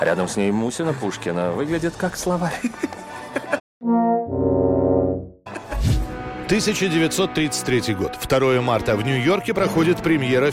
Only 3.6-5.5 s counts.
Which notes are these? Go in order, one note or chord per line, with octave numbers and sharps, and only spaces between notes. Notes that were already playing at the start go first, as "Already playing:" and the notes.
F3 A#3
C2 F#2